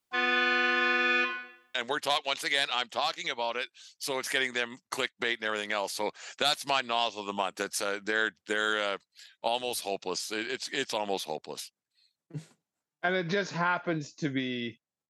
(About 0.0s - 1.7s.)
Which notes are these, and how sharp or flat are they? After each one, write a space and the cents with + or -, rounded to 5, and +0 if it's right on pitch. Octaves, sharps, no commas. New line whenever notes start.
B3 +0 F4 +5 B4 +0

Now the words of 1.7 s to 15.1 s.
And we're talking once again. I'm talking about it, so it's getting them clickbait and everything else. So that's my nozzle of the month. That's uh, they're they're uh, almost hopeless. It, it's it's almost hopeless. and it just happens to be